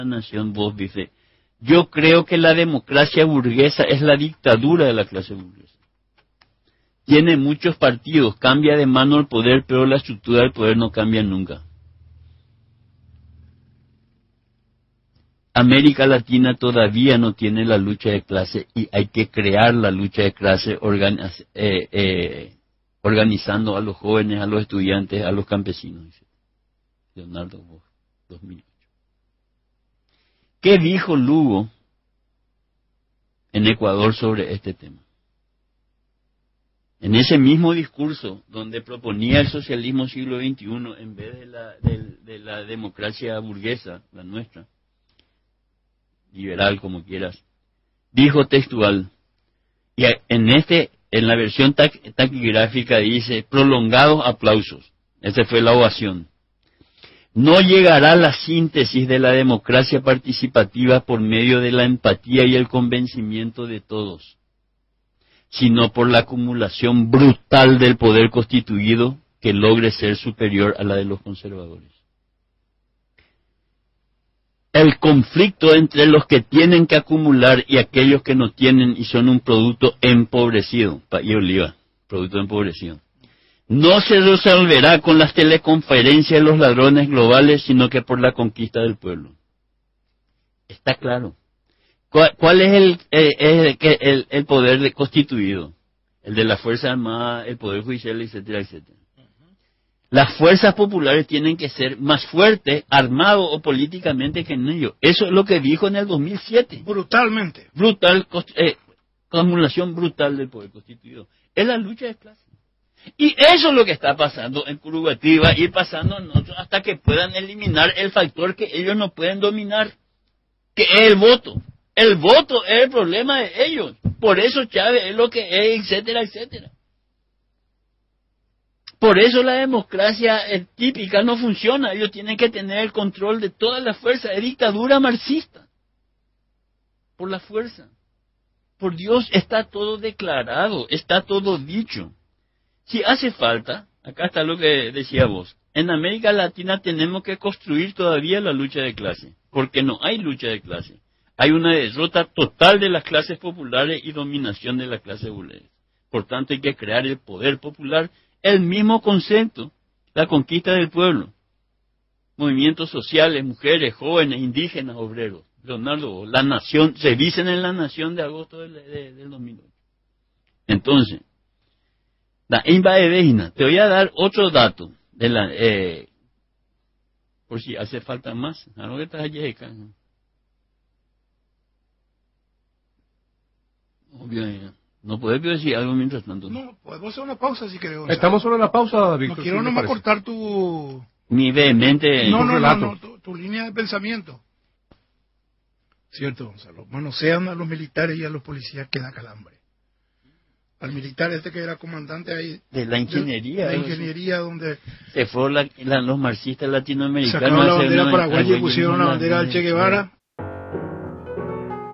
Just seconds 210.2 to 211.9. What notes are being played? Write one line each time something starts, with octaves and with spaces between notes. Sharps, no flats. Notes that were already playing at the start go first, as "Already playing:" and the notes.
F#1
E2 D#3 F#3
E1
B4
E2 B2 F#3
A4
G#4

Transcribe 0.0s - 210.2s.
Nación vos dice, yo creo que la democracia burguesa es la dictadura de la clase burguesa. Tiene muchos partidos, cambia de mano el poder, pero la estructura del poder no cambia nunca. América Latina todavía no tiene la lucha de clase y hay que crear la lucha de clase eh, eh, organizando a los jóvenes, a los estudiantes, a los campesinos. Leonardo Bosch, 2008. ¿Qué dijo Lugo en Ecuador sobre este tema? En ese mismo discurso donde proponía el socialismo siglo XXI en vez de la, de la democracia burguesa, la nuestra, liberal como quieras, dijo textual, y en este en la versión taquigráfica dice prolongados aplausos. Esa fue la ovación. No llegará la síntesis de la democracia participativa por medio de la empatía y el convencimiento de todos, sino por la acumulación brutal del poder constituido que logre ser superior a la de los conservadores el conflicto entre los que tienen que acumular y aquellos que no tienen y son un producto empobrecido, y oliva, producto empobrecido. No se resolverá con las teleconferencias de los ladrones globales, sino que por la conquista del pueblo. Está claro. ¿Cuál, es el, eh, el, poder constituido? El de la Fuerza Armada, el Poder Judicial, etcétera, etcétera. Las fuerzas populares tienen que ser más fuertes, armados o políticamente que ellos. Eso es lo que dijo en el 2007. Brutalmente. Brutal, eh, acumulación brutal del poder constituido. Es la lucha de clases. Y eso es lo que está pasando en Curubati, va a ir pasando en otros hasta que puedan eliminar el factor que ellos no pueden dominar, que es el voto. El voto es el problema de ellos. Por eso Chávez es lo que es, etcétera, etcétera. Por eso la democracia típica no funciona. Ellos tienen que tener el control de toda la fuerza. Es dictadura marxista. Por la fuerza. Por Dios está todo declarado, está todo dicho. Si hace falta, acá está lo que decía vos, en América Latina tenemos que construir todavía la lucha de clase, porque no hay lucha de clase. Hay una derrota total de las clases populares y dominación de la clase burguesa. Por tanto, hay que crear el poder popular el mismo concepto, la conquista del pueblo. Movimientos sociales, mujeres, jóvenes, indígenas, obreros. Leonardo, la nación, se dicen en la nación de agosto del, del 2008. Entonces, te voy a dar otro dato de la, eh, por si hace falta más. Obvio, no puedes decir algo mientras tanto. No, podemos hacer una pausa si queremos. Estamos solo en la pausa, Víctor. No quiero nomás cortar tu... Mi vehemente... No, no, no, no, tu, línea de pensamiento. Cierto, Gonzalo. Manosean a los militares y a los policías que da calambre. Al militar este que era comandante ahí. De la ingeniería. De la ingeniería donde... Se fue los marxistas latinoamericanos. Sacaron la bandera paraguaya y pusieron la bandera al Che Guevara